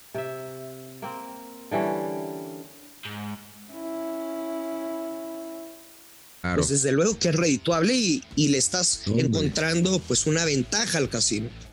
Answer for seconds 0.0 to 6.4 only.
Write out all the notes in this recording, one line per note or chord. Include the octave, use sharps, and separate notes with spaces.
C3 E5
A#3 C4
D3 E3 G3 C#4
G#2
C#4 E4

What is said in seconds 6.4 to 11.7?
pues desde luego que es redituable y, le estás encontrando pues una ventaja al casino.